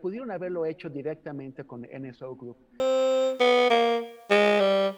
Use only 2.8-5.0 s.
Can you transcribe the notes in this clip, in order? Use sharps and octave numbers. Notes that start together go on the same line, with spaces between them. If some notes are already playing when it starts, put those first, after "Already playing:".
Already playing: C4
B3
A#3
G#3
G3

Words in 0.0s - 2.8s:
pudieron haberlo hecho directamente con NSO Group,